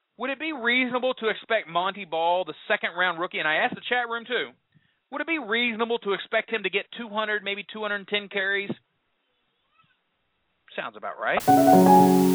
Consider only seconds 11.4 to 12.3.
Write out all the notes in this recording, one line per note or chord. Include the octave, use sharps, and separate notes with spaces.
C#3 F#5
E5
F#5
F#3
G#5
C#3